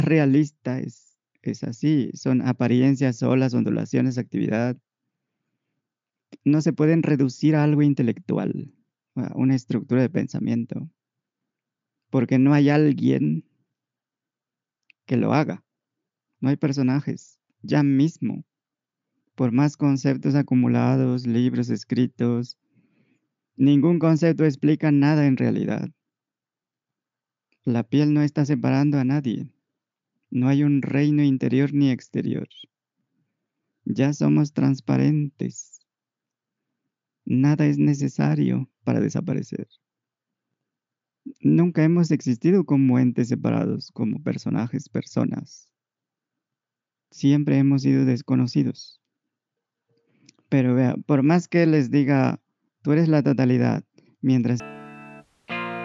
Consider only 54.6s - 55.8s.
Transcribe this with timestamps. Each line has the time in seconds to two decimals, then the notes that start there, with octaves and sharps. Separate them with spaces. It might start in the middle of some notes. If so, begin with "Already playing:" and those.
Already playing: D3 A3 E4
55.50 A#2 F3 A#3 F4